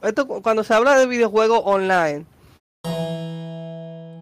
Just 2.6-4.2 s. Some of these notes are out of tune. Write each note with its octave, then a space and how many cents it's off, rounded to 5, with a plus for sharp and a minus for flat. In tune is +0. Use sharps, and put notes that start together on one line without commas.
E3 -5 A#5 +0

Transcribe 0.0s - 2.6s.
Esto cu- cuando se habla de videojuegos online,